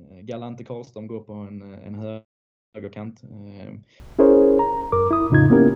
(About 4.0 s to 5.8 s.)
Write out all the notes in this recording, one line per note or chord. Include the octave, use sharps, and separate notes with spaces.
C#4 E4 G#4 A#4 C5 C#5
A#5
F#2 A#4 D6
E4 D#6
F2 A2 C#3 D#4 F4 G#6
A#3 B3 C#4 E4 G4 A#4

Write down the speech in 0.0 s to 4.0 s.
Galante Karlström gå på en, en högerkant. Ehm,